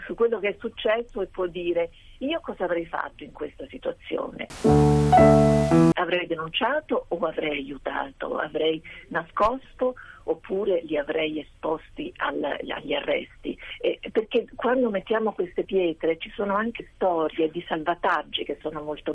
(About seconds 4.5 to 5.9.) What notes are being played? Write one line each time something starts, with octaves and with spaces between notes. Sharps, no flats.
D2 D3 A3
F#5
D2 D3 A3 E5
E3 B3